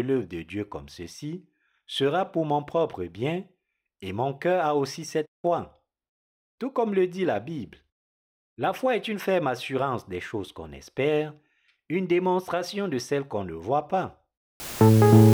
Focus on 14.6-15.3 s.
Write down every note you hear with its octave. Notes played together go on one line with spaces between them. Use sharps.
A2 A4
G#4
A2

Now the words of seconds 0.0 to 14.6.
l'œuvre de Dieu comme ceci sera pour mon propre bien, et mon cœur a aussi cette foi. Tout comme le dit la Bible. La foi est une ferme assurance des choses qu'on espère, une démonstration de celles qu'on ne voit pas.